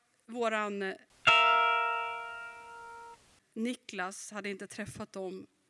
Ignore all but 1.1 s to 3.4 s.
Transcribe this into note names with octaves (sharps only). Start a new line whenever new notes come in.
A#4 E5 F5